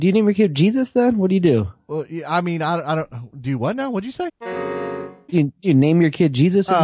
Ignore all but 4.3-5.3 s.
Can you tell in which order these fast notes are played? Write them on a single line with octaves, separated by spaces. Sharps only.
A#3 F#3 F2 C#3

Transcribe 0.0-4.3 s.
Do you name your kid Jesus then? What do you do? well, I mean, I, I don't do you what now? What'd you say?